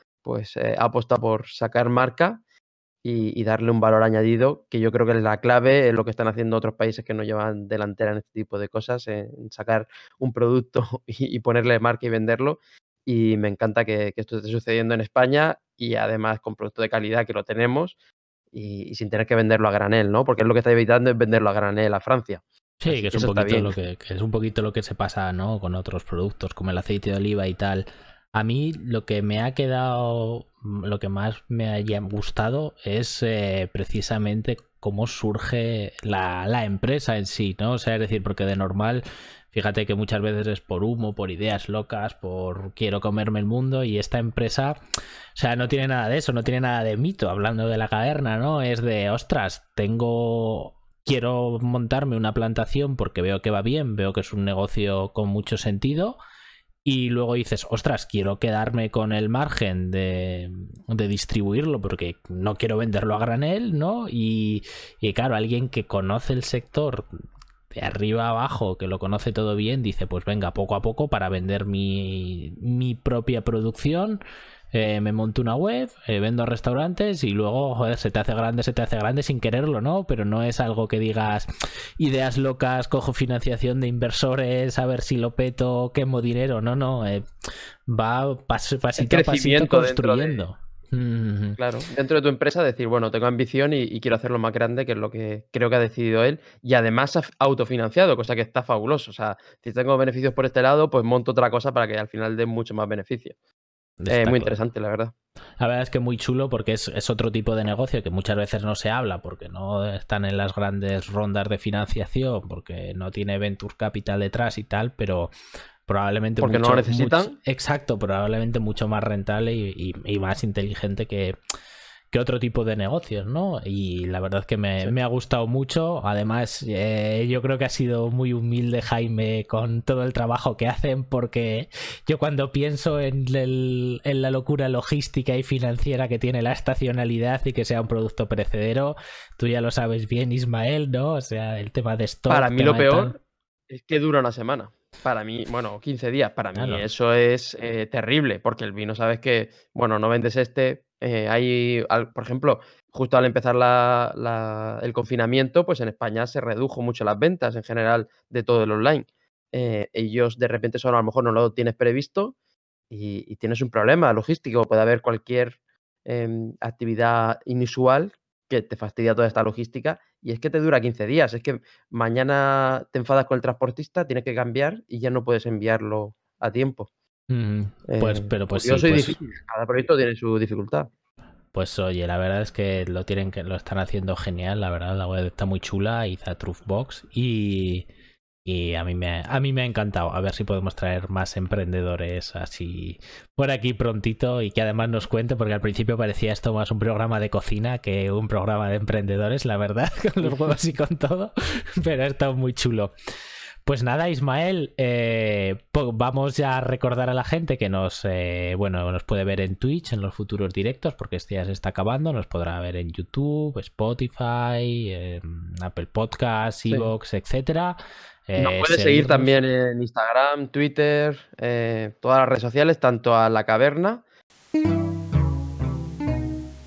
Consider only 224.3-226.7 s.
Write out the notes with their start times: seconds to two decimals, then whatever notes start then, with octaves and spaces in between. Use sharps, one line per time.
224.54 D#4
224.65 G2 E3 E4
225.12 D#2 C#3 E3
225.59 D2 C3 E3
226.00 D4
226.07 C#2 B2 D#4